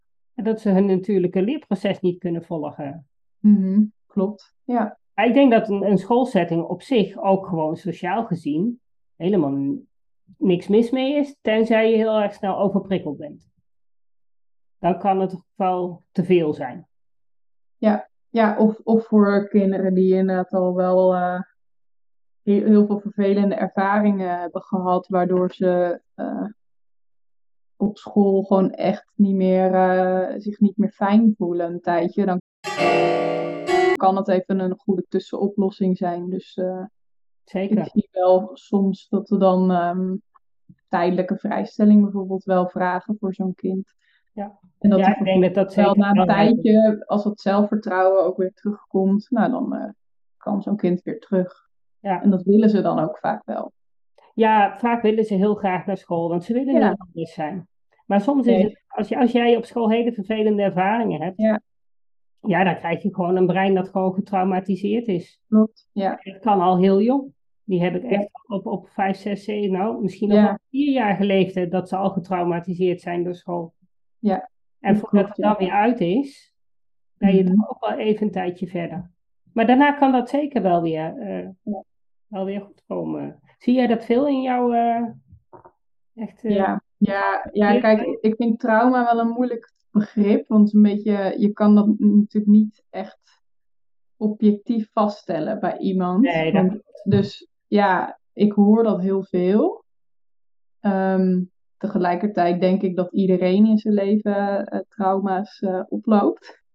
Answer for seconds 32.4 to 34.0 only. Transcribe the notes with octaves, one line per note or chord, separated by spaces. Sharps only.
G4 D#5 G#5
D3 E3 F3 G#3 A#3
F4 F#4 G#5 B5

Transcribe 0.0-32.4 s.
dat ze hun natuurlijke leerproces niet kunnen volgen. Mm Klopt, ja. Ik denk dat een, een schoolsetting op zich ook gewoon sociaal gezien helemaal niks mis mee is, tenzij je heel erg snel overprikkeld bent dan kan het wel te veel zijn. Ja, ja of, of voor kinderen die inderdaad al wel uh, heel, veel vervelende ervaringen hebben gehad, waardoor ze uh, op school gewoon echt niet meer, uh, zich niet meer fijn voelen een tijdje, dan